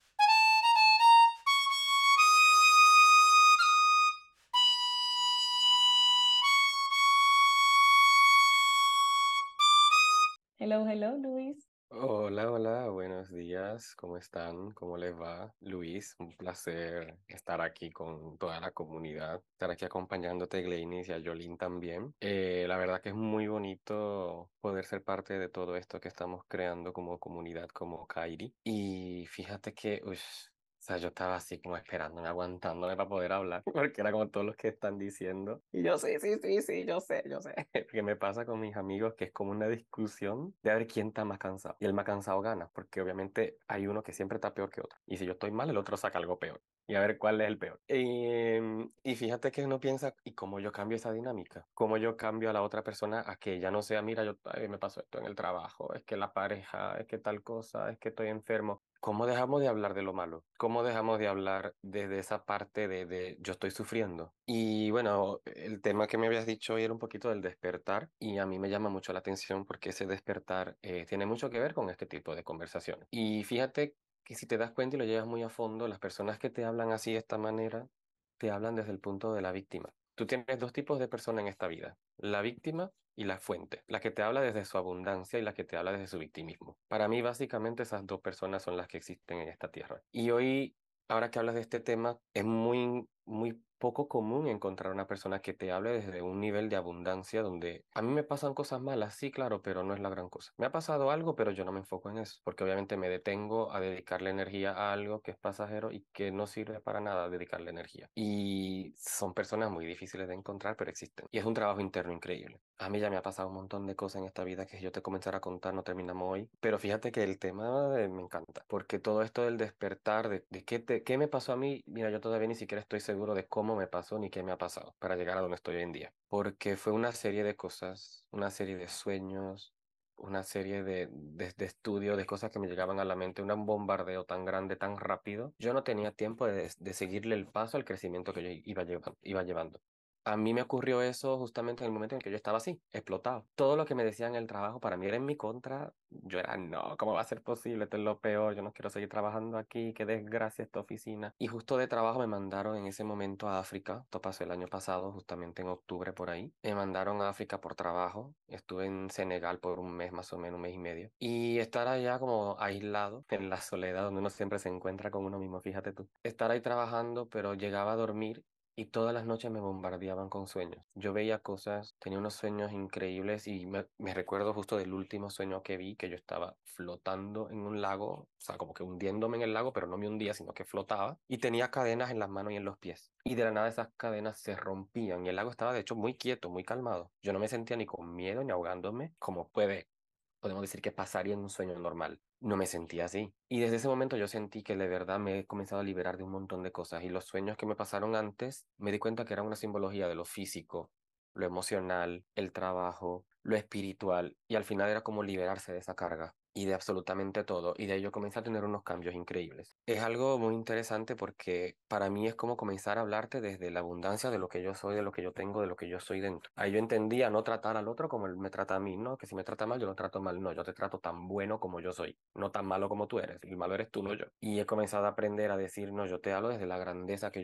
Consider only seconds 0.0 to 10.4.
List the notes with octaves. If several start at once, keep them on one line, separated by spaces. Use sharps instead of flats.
G#5
A5
A#5
A5
A#5
C#6
C#6
D#6
F6
D#6
B5
C#6
C#6
D6
D#6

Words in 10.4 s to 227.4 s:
Hello, hello, Luis. Hola, hola, buenos días, ¿cómo están? ¿Cómo les va? Luis, un placer estar aquí con toda la comunidad, estar aquí acompañándote, Gleinis, y a Jolín también. Eh, la verdad que es muy bonito poder ser parte de todo esto que estamos creando como comunidad, como Kairi. Y fíjate que, o sea, yo estaba así como esperándome, aguantándome para poder hablar, porque era como todos los que están diciendo. Y yo, sí, sí, sí, sí, yo sé, yo sé. Que me pasa con mis amigos que es como una discusión de a ver quién está más cansado. Y el más cansado gana, porque obviamente hay uno que siempre está peor que otro. Y si yo estoy mal, el otro saca algo peor. Y a ver cuál es el peor. Y, y fíjate que uno piensa, ¿y cómo yo cambio esa dinámica? ¿Cómo yo cambio a la otra persona a que ya no sea, mira, yo me pasó esto en el trabajo, es que la pareja, es que tal cosa, es que estoy enfermo? ¿Cómo dejamos de hablar de lo malo? ¿Cómo dejamos de hablar desde esa parte de, de, yo estoy sufriendo? Y bueno, el tema que me habías dicho hoy era un poquito del despertar y a mí me llama mucho la atención porque ese despertar eh, tiene mucho que ver con este tipo de conversaciones. Y fíjate que si te das cuenta Tú tienes dos tipos de personas en esta vida, la víctima y la fuente, la que te habla desde su abundancia y la que te habla desde su victimismo. Para mí, básicamente, esas dos personas son las que existen en esta tierra. Y hoy, ahora que hablas de este tema, es muy, muy poco común encontrar una persona que te hable desde un nivel de abundancia donde a mí me pasan cosas malas, sí, claro, pero no es la gran cosa. Me ha pasado algo, pero yo no me enfoco en eso, porque obviamente me detengo a dedicarle energía a algo que es pasajero y que no sirve para nada dedicarle energía. Y son personas muy difíciles de encontrar, pero existen. Y es un trabajo interno increíble. A mí ya me ha pasado un montón de cosas en esta vida que si yo te comenzara a contar no terminamos hoy, pero fíjate que el tema me encanta, porque todo esto del despertar, de, qué, qué me pasó a mí, mira, yo todavía ni siquiera estoy seguro de cómo me pasó ni qué me ha pasado para llegar a donde estoy hoy en día. Porque fue una serie de cosas, una serie de sueños, una serie de, de, de estudios, de cosas que me llegaban a la mente, un bombardeo tan grande, tan rápido. Yo no tenía tiempo de, de seguirle el paso al crecimiento que yo iba. Iba llevando. A mí me ocurrió eso justamente en el momento en que yo estaba así, explotado. Todo lo que me decían en el trabajo para mí era en mi contra. Yo era, no, ¿cómo va a ser posible? Esto es lo peor, yo no quiero seguir trabajando aquí, qué desgracia esta oficina. Y justo de trabajo me mandaron en ese momento a África, esto pasó el año pasado, justamente en octubre por ahí. Me mandaron a África por trabajo, estuve en Senegal por un mes más o menos, un mes y medio. Y estar allá como aislado, en la soledad, donde uno siempre se encuentra con uno mismo, fíjate tú. Estar ahí trabajando, pero llegaba a dormir y todas las noches me bombardeaban con sueños. Yo veía cosas, tenía unos sueños increíbles y me, recuerdo justo del último sueño que vi, que yo estaba flotando en un lago, o sea, como que hundiéndome en el lago, pero no me hundía, sino que flotaba, y tenía cadenas en las manos y en los pies. Y de la nada esas cadenas se rompían y el lago estaba de hecho muy quieto, muy calmado. Yo no me sentía ni con miedo ni ahogándome, como puede podemos decir que pasaría en un sueño normal. No me sentía así. Y desde ese momento yo sentí que de verdad me he comenzado a liberar de un montón de cosas. Y los sueños que me pasaron antes, me di cuenta que eran una simbología de lo físico, lo emocional, el trabajo, lo espiritual. Y al final era como liberarse de esa carga y de absolutamente todo. Y de ahí yo comencé a tener unos cambios increíbles. Es algo muy interesante porque para mí es como comenzar a hablarte desde la abundancia de lo que yo soy, de lo que yo tengo, de lo que yo soy dentro. Ahí yo entendía no tratar al otro como él me trata a mí, ¿no? Que si me trata mal, yo lo trato mal. No, yo te trato tan bueno como yo soy, no tan malo como tú eres. El malo eres tú, no yo. Y he comenzado a aprender a decir, no, yo te hablo desde la grandeza que